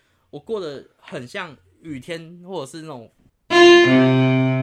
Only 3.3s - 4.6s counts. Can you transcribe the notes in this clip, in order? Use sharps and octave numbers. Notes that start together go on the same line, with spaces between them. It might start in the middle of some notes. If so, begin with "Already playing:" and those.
F4
C3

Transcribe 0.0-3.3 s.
我过得很像雨天或者是那种